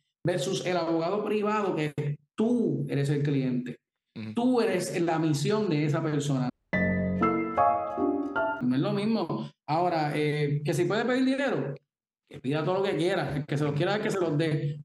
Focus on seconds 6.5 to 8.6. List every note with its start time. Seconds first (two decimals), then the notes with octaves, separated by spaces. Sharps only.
6.73 F#1 D#5 A6 B6
7.20 A#3 E4 A4 E6 C7
7.57 C#5 D#5 F5 G#5 C#6 D#6
7.97 C#4 D4 F4 G4
8.36 E5 A5 F6